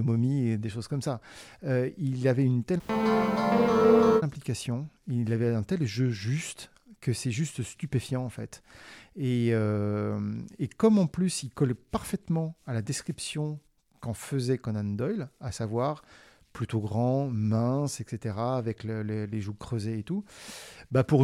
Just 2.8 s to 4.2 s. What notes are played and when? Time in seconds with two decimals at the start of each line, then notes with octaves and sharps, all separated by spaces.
2.89 C3 A3
3.05 G3 D4 F4
3.21 C3
3.37 G3 D4 F4
3.52 G2 A#3
3.68 E3 A3
3.83 G2 A#3
4.00 E3 A3